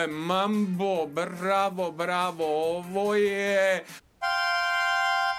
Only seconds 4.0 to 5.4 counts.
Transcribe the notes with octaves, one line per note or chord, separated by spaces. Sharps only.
F5 G5 C6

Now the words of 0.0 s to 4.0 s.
je Mambo, bravo, bravo, ovo je,